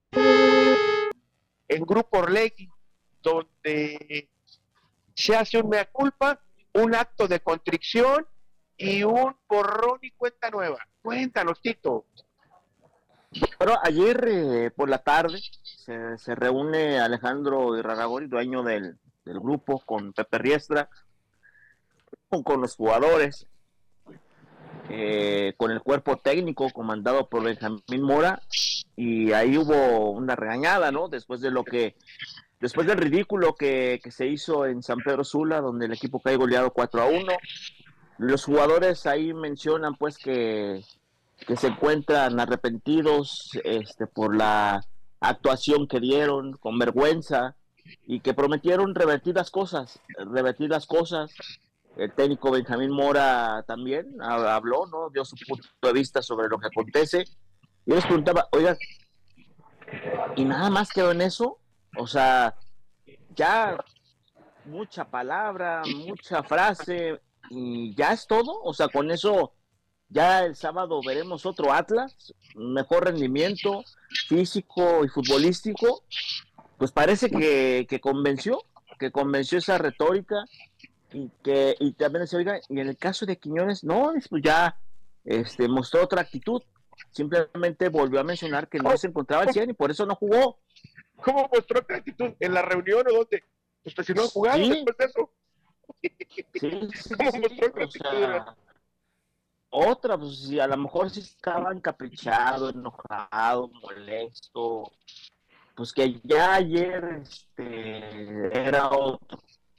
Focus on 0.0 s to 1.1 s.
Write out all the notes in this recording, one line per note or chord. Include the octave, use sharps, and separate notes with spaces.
C4 G#4 A4 C5 A5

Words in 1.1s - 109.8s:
en Grupo Orlegui, donde se hace un mea culpa, un acto de contrición y un borrón y cuenta nueva. Cuéntanos, Tito. Bueno, ayer eh, por la tarde se, reúne Alejandro Irraragori, dueño del, grupo, con Pepe Riestra, con, los jugadores, eh, con el cuerpo técnico comandado por Benjamín Mora, y ahí hubo una regañada, ¿no? Después de lo que, después del ridículo que, que se hizo en San Pedro Sula, donde el equipo cae goleado 4 a 1. Los jugadores ahí mencionan pues que que se encuentran arrepentidos este, por la actuación que dieron, con vergüenza, y que prometieron revertir las cosas, revertir las cosas, el técnico Benjamín Mora también habló, ¿no? Dio su punto de vista sobre lo que acontece. Yo les preguntaba, oiga, y nada más quedó en eso, o sea, ya mucha palabra, mucha frase, y ya es todo, o sea, con eso ya el sábado veremos otro Atlas, mejor rendimiento físico y futbolístico, pues parece que, que convenció, que convenció esa retórica y que y también se oiga, y en el caso de Quiñones, no, pues ya este, mostró otra actitud, simplemente volvió a mencionar que no se encontraba al 100 y por eso no jugó. ¿Cómo mostró otra actitud? ¿En la reunión o dónde? Pues si no jugado después de eso. Sí, ¿Cómo mostró otra actitud? Otra, pues si a lo mejor si estaba encaprichado, enojado, molesto, pues que ya ayer este, era otro.